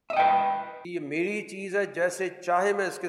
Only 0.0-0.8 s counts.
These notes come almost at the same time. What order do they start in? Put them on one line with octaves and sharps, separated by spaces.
E5 D#5 G5 B4